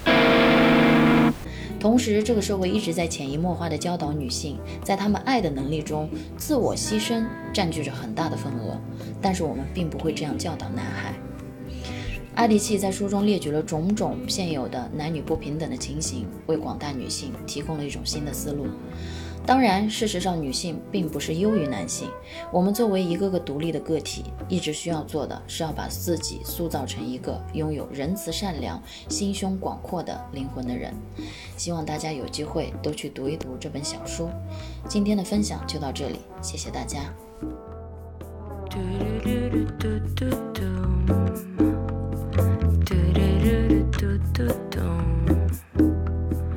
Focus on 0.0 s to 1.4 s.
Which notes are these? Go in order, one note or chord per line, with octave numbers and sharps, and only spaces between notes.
D#3 A#3 C4 E4